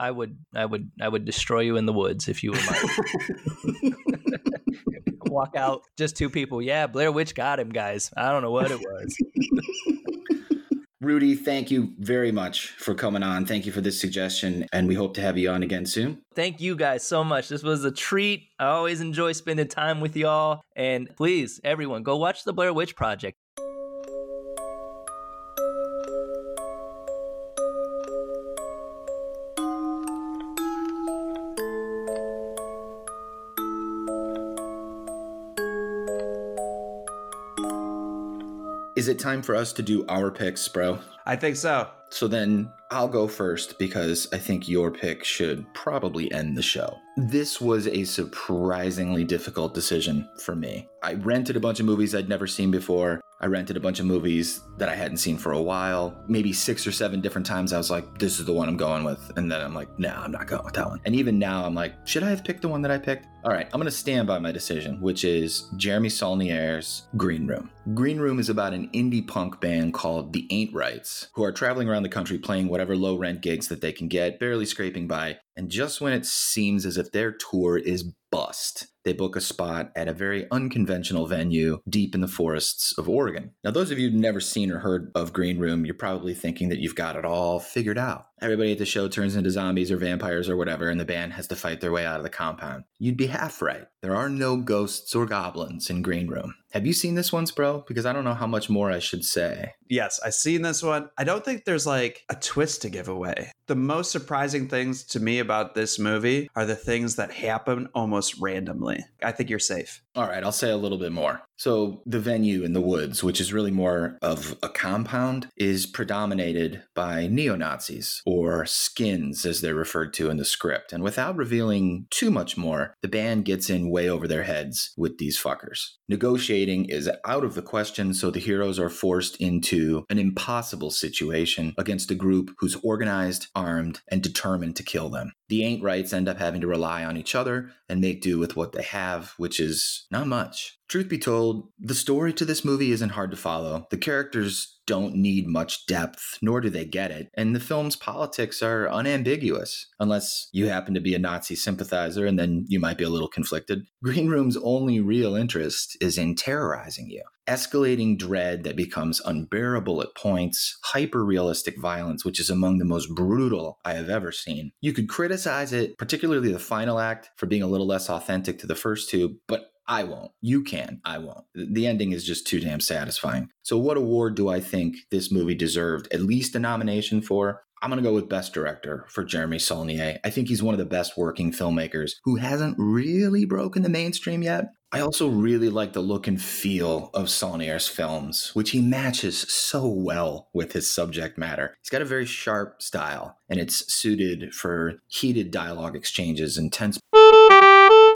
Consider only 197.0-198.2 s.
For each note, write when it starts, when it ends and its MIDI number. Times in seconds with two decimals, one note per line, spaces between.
197.15 197.31 69
197.32 197.46 69
197.50 197.59 67
197.61 197.89 67
197.90 198.09 69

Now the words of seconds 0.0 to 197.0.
I would I would I would destroy you in the woods if you were Mike. Walk out, just two people. Yeah, Blair Witch got him, guys. I don't know what it was. Rudy, thank you very much for coming on. Thank you for this suggestion, and we hope to have you on again soon. Thank you guys so much. This was a treat. I always enjoy spending time with y'all. And please, everyone, go watch the Blair Witch Project. Is it time for us to do our picks, bro? I think so. So then I'll go first because I think your pick should probably end the show. This was a surprisingly difficult decision for me. I rented a bunch of movies I'd never seen before. I rented a bunch of movies that I hadn't seen for a while. Maybe six or seven different times I was like, this is the one I'm going with. And then I'm like, no, I'm not going with that one. And even now I'm like, should I have picked the one that I picked? All right, I'm going to stand by my decision, which is Jeremy Saulnier's Green Room. Green Room is about an indie punk band called The Ain't Rights, who are traveling around the country playing whatever low rent gigs that they can get, barely scraping by. And just when it seems as if their tour is bust, they book a spot at a very unconventional venue deep in the forests of Oregon. Now, those of you who've never seen or heard of Green Room, you're probably thinking that you've got it all figured out. Everybody at the show turns into zombies or vampires or whatever, and the band has to fight their way out of the compound. You'd be half right. There are no ghosts or goblins in Green Room. Have you seen this once, bro? Because I don't know how much more I should say. Yes, I've seen this one. I don't think there's like a twist to give away. The most surprising things to me about this movie are the things that happen almost randomly. I think you're safe. All right, I'll say a little bit more. So, the venue in the woods, which is really more of a compound, is predominated by neo Nazis, or skins as they're referred to in the script. And without revealing too much more, the band gets in way over their heads with these fuckers. Negotiating is out of the question, so the heroes are forced into an impossible situation against a group who's organized, armed, and determined to kill them. The ain't rights end up having to rely on each other and make do with what they have, which is not much. Truth be told, the story to this movie isn't hard to follow. The characters don't need much depth, nor do they get it, and the film's politics are unambiguous, unless you happen to be a Nazi sympathizer and then you might be a little conflicted. Green Room's only real interest is in terrorizing you. Escalating dread that becomes unbearable at points, hyper realistic violence, which is among the most brutal I have ever seen. You could criticize it, particularly the final act, for being a little less authentic to the first two, but I won't. You can. I won't. The ending is just too damn satisfying. So, what award do I think this movie deserved at least a nomination for? I'm going to go with Best Director for Jeremy Saulnier. I think he's one of the best working filmmakers who hasn't really broken the mainstream yet. I also really like the look and feel of Saulnier's films, which he matches so well with his subject matter. He's got a very sharp style, and it's suited for heated dialogue exchanges and tense